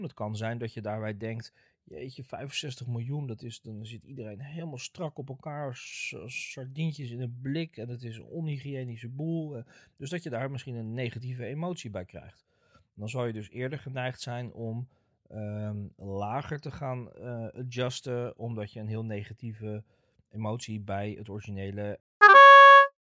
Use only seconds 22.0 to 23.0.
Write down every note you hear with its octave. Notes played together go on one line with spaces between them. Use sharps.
G#4
G4
C#5